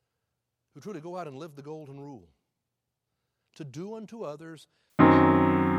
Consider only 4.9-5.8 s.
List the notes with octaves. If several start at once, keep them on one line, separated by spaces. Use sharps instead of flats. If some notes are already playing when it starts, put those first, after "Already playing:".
F#2 D#3 F#3 C4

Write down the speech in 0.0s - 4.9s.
who truly go out and live the golden rule to do unto others